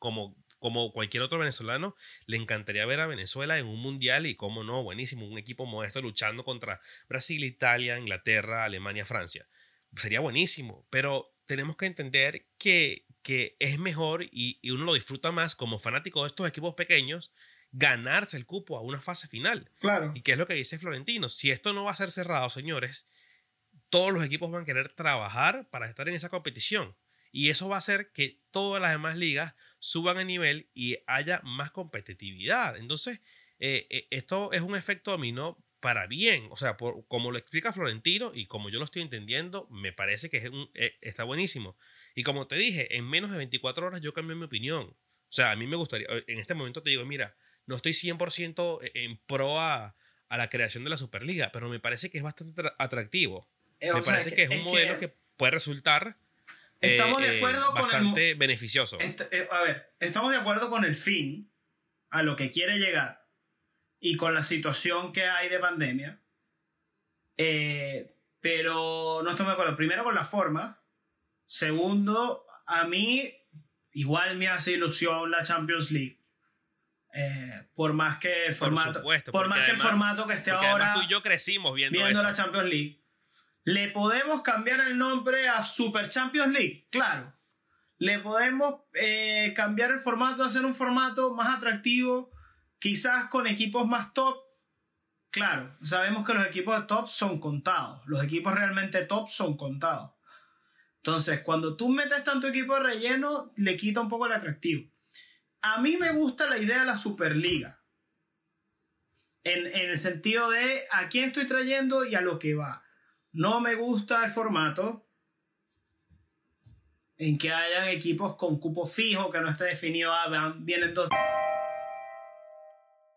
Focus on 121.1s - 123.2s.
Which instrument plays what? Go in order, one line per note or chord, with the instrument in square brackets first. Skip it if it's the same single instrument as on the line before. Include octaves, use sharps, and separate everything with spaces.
[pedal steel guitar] D#5 E5 G5 C6